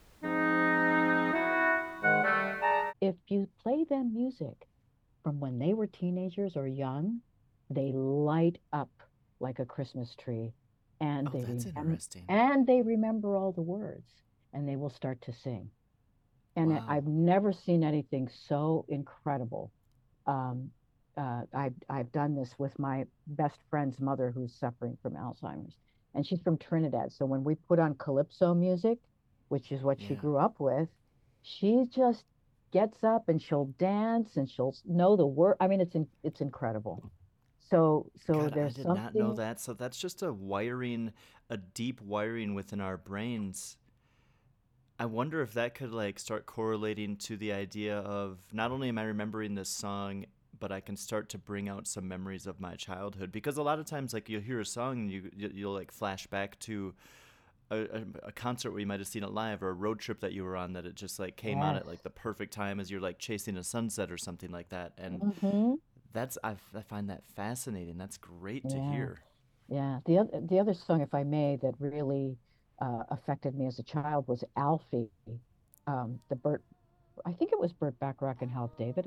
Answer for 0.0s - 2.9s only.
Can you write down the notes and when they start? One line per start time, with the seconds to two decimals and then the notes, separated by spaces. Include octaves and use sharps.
0.24 G#2 F3 C4 D#4
1.33 E4 F#4
2.03 G#2 D#3 G#3 F#5
2.23 G3 A3
2.61 G#4 D5 A5 A#5